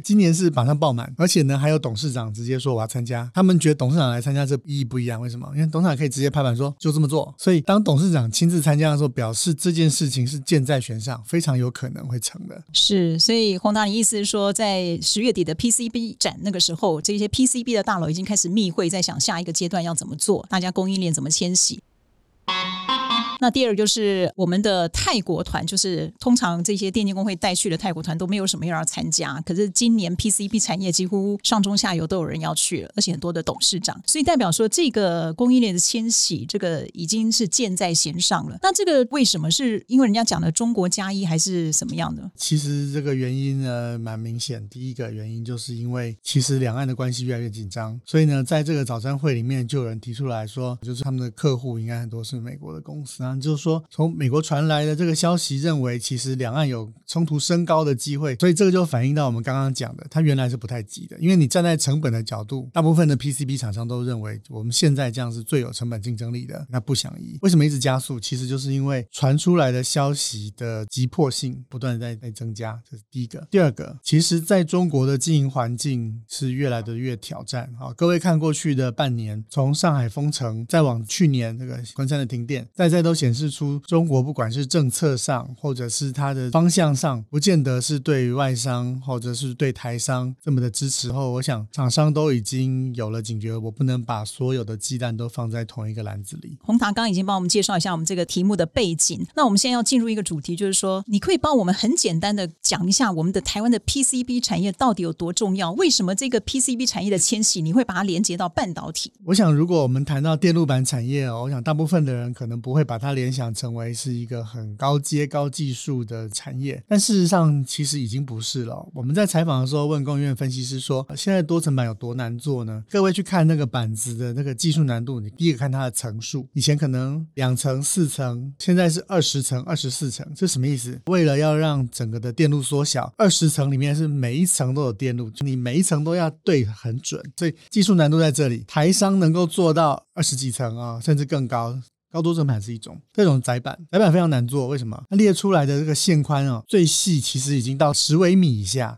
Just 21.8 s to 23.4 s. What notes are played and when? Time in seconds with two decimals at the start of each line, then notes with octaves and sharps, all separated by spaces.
22.48 F#3
22.89 C4
23.10 A#3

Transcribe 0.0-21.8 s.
今年是马上爆满，而且呢，还有董事长直接说我要参加。他们觉得董事长来参加这意义不一样，为什么？因为董事长可以直接拍板说就这么做。所以当董事长亲自参加的时候，表示这件事情是箭在弦上，非常有可能会成的。是，所以宏达，你意思是说，在十月底的 PCB 展那个时候，这些 PCB 的大佬已经开始密会，在想下一个阶段要怎么做，大家供应链怎么迁徙？